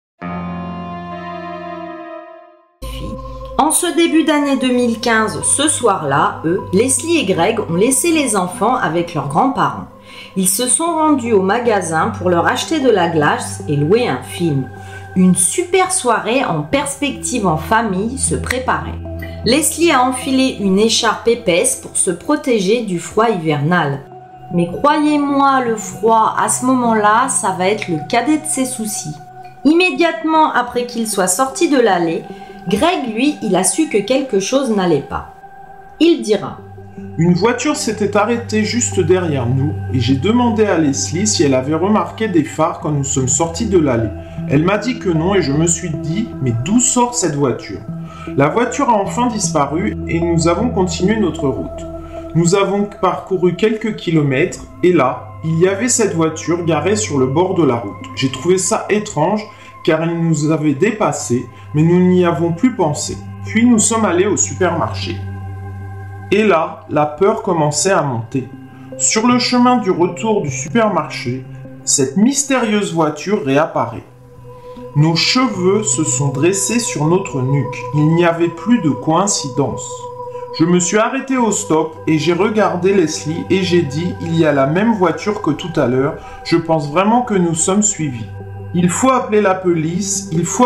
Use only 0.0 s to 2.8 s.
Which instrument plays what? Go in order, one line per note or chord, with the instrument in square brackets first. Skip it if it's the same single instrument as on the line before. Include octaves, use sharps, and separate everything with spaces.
[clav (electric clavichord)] F2 [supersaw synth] A2 F#3 [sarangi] F4
[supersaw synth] E4 D#5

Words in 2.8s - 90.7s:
filles. En ce début d'année 2015, ce soir-là, eux, Leslie et Greg ont laissé les enfants avec leurs grands-parents. Ils se sont rendus au magasin pour leur acheter de la glace et louer un film. Une super soirée en perspective en famille se préparait. Leslie a enfilé une écharpe épaisse pour se protéger du froid hivernal. Mais croyez-moi, le froid, à ce moment-là, ça va être le cadet de ses soucis. Immédiatement après qu'il soit sorti de l'allée, Greg, lui, il a su que quelque chose n'allait pas. Il dira une voiture s'était arrêtée juste derrière nous et j'ai demandé à Leslie si elle avait remarqué des phares quand nous sommes sortis de l'allée. Elle m'a dit que non et je me suis dit mais d'où sort cette voiture? La voiture a enfin disparu et nous avons continué notre route. Nous avons parcouru quelques kilomètres et là, il y avait cette voiture garée sur le bord de la route. J'ai trouvé ça étrange car elle nous avait dépassés mais nous n'y avons plus pensé. Puis nous sommes allés au supermarché. Et là, la peur commençait à monter. Sur le chemin du retour du supermarché, cette mystérieuse voiture réapparaît. Nos cheveux se sont dressés sur notre nuque. Il n'y avait plus de coïncidence. Je me suis arrêté au stop et j'ai regardé Leslie et j'ai dit il y a la même voiture que tout à l'heure. Je pense vraiment que nous sommes suivis. Il faut appeler la police, il faut